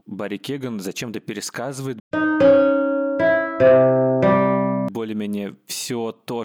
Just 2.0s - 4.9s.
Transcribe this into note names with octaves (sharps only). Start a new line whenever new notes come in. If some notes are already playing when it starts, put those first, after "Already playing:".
D#4
C#4
E4
C3
G3